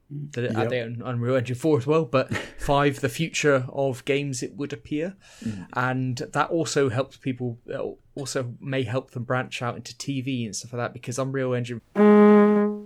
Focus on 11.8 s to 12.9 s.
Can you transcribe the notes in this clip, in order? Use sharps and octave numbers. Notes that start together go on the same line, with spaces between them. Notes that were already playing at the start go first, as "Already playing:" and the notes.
G#3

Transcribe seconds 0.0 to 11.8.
They, uh, they own Unreal Engine 4 as well, but 5, the future of games, it would appear. And that also helps people, also may help them branch out into TV and stuff like that because Unreal Engine